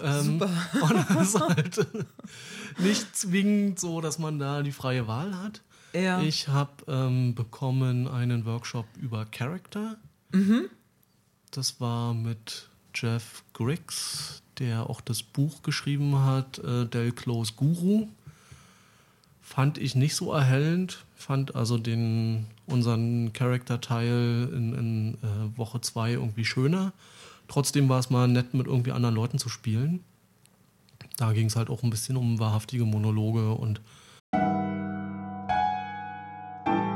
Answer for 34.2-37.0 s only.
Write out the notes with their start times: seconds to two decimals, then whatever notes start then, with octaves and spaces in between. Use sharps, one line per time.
34.33 G2 D#3 G3 E5 F#5
35.49 F#5 G#5
36.66 A2 E3 G3 G5 A5